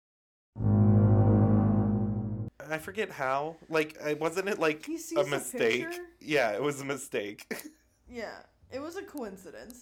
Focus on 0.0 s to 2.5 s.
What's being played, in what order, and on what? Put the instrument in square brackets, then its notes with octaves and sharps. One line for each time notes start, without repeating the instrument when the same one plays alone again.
[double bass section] G#1 A#2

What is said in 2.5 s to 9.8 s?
I forget how. Like, wasn't it like He sees a a mistake? picture? Yeah, it was a mistake. Yeah, it was a coincidence.